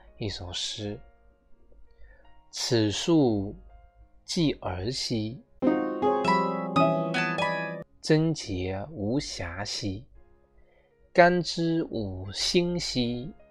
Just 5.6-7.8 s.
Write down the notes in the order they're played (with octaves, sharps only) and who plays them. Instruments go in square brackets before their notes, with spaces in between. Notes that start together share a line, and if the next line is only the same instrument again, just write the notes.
[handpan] G#3 F4 F#4 [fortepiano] C4 D#4
[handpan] C4 C5 C#5 [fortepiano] G#4
[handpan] F3 G3 [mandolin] E5 B5
[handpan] E3 [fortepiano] C#4 E5 [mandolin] D#6
[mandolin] B3 G#5 A5
[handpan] D5 D#5 [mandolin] G#5 B5